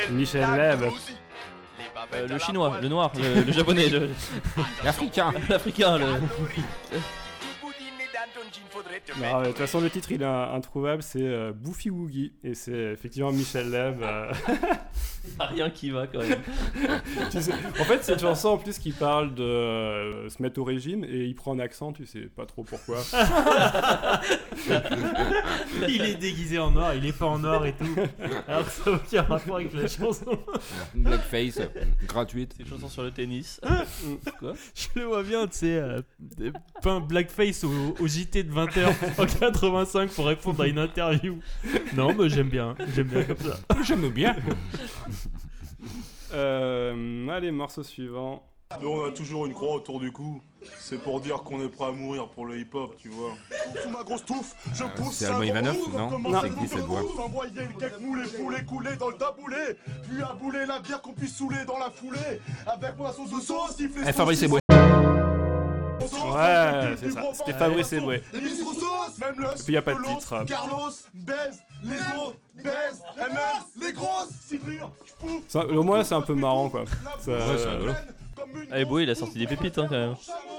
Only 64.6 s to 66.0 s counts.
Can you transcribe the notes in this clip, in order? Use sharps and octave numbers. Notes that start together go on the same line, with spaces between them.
E2 D3 F3 B4 C5 D#5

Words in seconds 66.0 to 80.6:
Ouais, c'est ça. C'était Fabrice Eboué. Le. puis y a pas de titre. Carlos, baise, les autres, baise, MS, les grosses. Ça, au moins, c'est un peu marrant quoi. Ça- Ouais, c'est rigolo. Ah, et il a sorti des pépites hein, quand même.